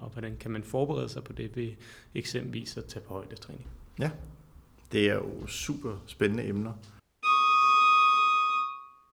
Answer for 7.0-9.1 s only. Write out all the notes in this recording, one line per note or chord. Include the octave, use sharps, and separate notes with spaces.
C#6 D#6